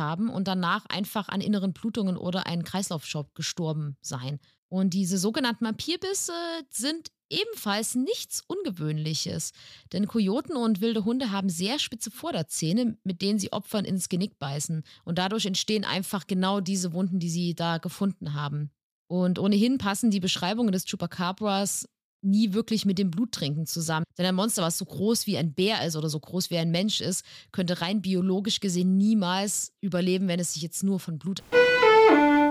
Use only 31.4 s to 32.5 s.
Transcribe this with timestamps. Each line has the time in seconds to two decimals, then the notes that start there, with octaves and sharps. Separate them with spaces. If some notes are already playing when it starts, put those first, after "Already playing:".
31.53 B4
31.82 A4
32.11 D4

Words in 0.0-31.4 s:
haben und danach einfach an inneren Blutungen oder einen Kreislaufschock gestorben sein. Und diese sogenannten Vampirbisse sind ebenfalls nichts Ungewöhnliches. Denn Kojoten und wilde Hunde haben sehr spitze Vorderzähne, mit denen sie Opfern ins Genick beißen. Und dadurch entstehen einfach genau diese Wunden, die sie da gefunden haben. Und ohnehin passen die Beschreibungen des Chupacabras nie wirklich mit dem Bluttrinken zusammen. Denn ein Monster, was so groß wie ein Bär ist oder so groß wie ein Mensch ist, könnte rein biologisch gesehen niemals überleben, wenn es sich jetzt nur von Blut